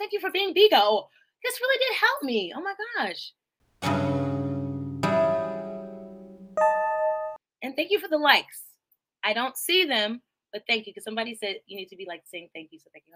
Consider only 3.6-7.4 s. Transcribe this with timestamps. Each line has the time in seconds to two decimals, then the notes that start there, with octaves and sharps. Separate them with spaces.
3.82 G2 C#3 F#3 C#4 F#4
5.03 F#3 G3 E4 G#4
6.57 D#5 A5